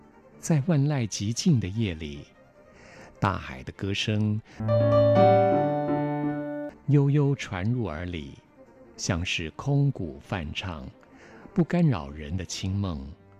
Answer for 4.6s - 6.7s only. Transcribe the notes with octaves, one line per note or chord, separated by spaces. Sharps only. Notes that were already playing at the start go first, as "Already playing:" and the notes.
Already playing: A2
D5
C#4
D5
G3 D5 F#5
D3
D3
D4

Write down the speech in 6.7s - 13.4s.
悠悠传入耳里，像是空谷梵唱。不干扰人的清梦，